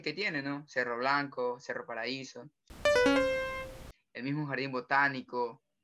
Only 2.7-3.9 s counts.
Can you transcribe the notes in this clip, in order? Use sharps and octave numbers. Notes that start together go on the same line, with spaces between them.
D5
B4
C#4
C5